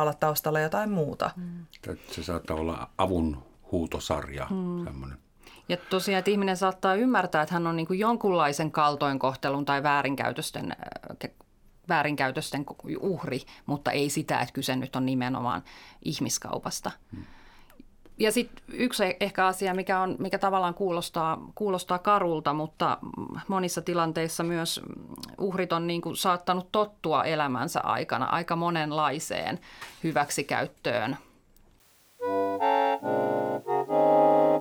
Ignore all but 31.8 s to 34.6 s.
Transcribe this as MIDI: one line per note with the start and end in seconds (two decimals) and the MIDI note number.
32.22 32.55 43
32.22 32.55 71
32.60 32.94 61
32.60 32.94 69
32.60 32.94 77
32.60 32.94 79
32.60 32.94 81
32.60 32.94 82
33.02 33.56 46
33.02 33.56 49
33.02 33.56 56
33.02 33.56 60
33.02 33.56 62
33.67 33.81 49
33.67 33.81 66
33.67 33.81 68
33.67 33.81 70
33.88 34.56 51
33.88 34.56 60
33.88 34.56 61
33.88 34.56 63
33.88 34.56 68